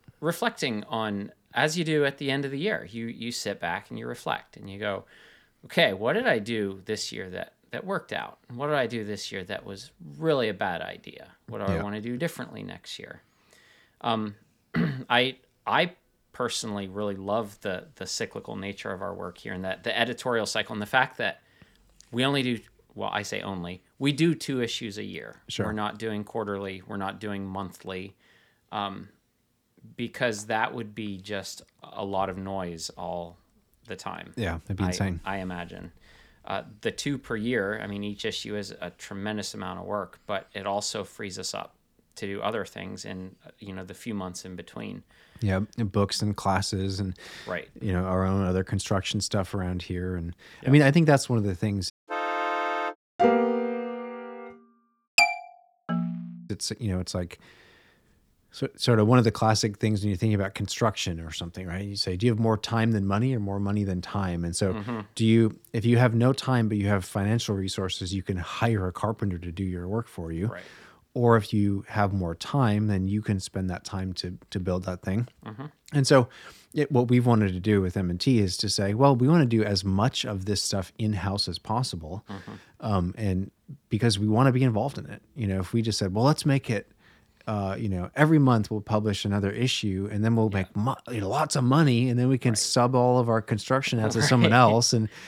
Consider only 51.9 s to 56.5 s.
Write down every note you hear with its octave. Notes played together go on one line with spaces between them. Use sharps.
D#4 F4 A4 C5
A#3 B3 G4 F5
F5 F#5 G#5 D7
F3 A#3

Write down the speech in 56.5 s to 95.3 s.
It's you know, it's like so, sort of one of the classic things when you're thinking about construction or something, right? You say, do you have more time than money or more money than time? And so, Mm-hmm. do you, if you have no time but you have financial resources, you can hire a carpenter to do your work for you. Right. or if you have more time, then you can spend that time to to build that thing. Mm-hmm. And so, it, what we've wanted to do with M and T is to say, well, we want to do as much of this stuff in house as possible, Mm-hmm. um, and because we want to be involved in it. You know, if we just said, well, let's make it. Uh, you know, every month we'll publish another issue, and then we'll make mo- you know, lots of money, and then we can sub all of our construction out to someone else, and